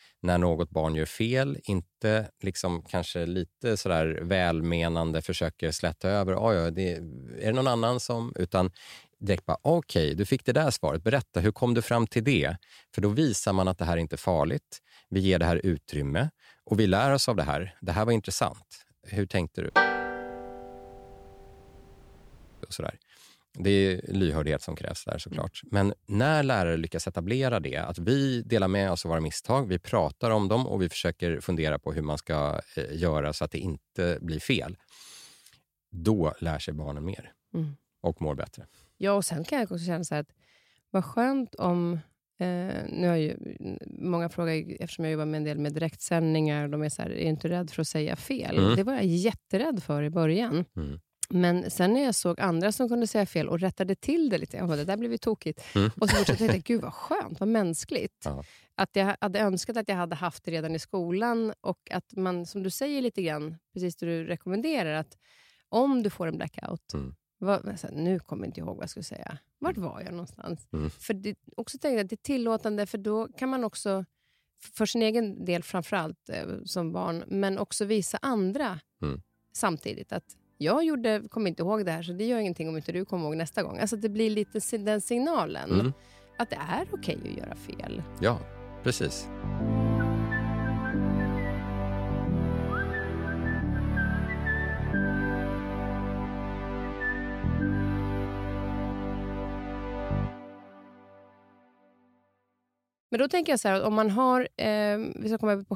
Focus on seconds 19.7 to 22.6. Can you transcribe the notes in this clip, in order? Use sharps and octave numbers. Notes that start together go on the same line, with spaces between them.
G3 B3 D4 G4 A#4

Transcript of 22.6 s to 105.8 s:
och sådär. Det är lyhördhet som krävs där såklart. Men när lärare lyckas etablera det, att vi delar med oss av våra misstag, vi pratar om dem och vi försöker fundera på hur man ska eh, göra så att det inte blir fel. Då lär sig barnen mer mm. och mår bättre. Ja, och sen kan jag också känna så att vad skönt om Eh, nu har ju många frågar, eftersom jag jobbar med en del med direktsändningar, de är så här, är inte rädd för att säga fel? Mm. Det var jag jätterädd för i början. Mm. Men sen när jag såg andra som kunde säga fel och rättade till det lite, jag bara, det där blev ju tokigt. Mm. Och så fortsatte jag, gud vad skönt, vad mänskligt. Ja. Att jag hade önskat att jag hade haft det redan i skolan och att man, som du säger lite grann, precis det du rekommenderar, att om du får en blackout, mm. vad, nu kommer jag inte ihåg vad jag skulle säga. Vart var jag någonstans? Mm. För det, också tänkte att det är tillåtande, för då kan man också, för sin egen del framförallt eh, som barn, men också visa andra mm. samtidigt att jag gjorde, kommer inte ihåg det här, så det gör ingenting om inte du kommer ihåg nästa gång. Alltså det blir lite den signalen. Mm. Att det är okej okay att göra fel. Ja, precis. Men då tänker jag så här, om man har, eh, vi ska komma över på